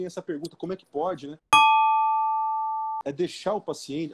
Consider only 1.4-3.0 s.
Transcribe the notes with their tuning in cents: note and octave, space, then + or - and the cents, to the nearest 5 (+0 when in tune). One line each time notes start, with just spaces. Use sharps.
A5 +0 D6 +0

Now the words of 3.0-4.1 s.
É deixar o paciente.